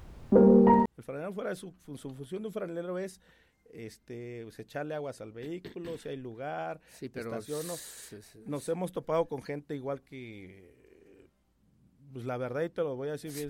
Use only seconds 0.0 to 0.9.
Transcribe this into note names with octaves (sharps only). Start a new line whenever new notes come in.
G3 A#3
A#5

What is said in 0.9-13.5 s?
El franelero fuera, su, su función de un franelero es este, pues, echarle aguas al vehículo, si hay lugar, sí, pero Nos hemos topado con gente igual que, pues la verdad, y te lo voy a decir bien.